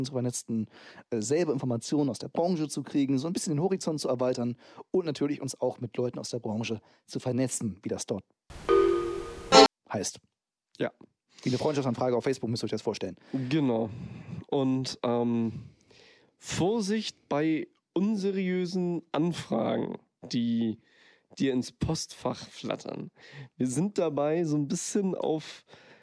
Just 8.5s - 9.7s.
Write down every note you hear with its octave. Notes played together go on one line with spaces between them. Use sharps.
F4 G4 A#4
A3 C4 C#4 G#4 C5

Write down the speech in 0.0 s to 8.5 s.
zu vernetzen, äh, selber Informationen aus der Branche zu kriegen, so ein bisschen den Horizont zu erweitern und natürlich uns auch mit Leuten aus der Branche zu vernetzen, wie das dort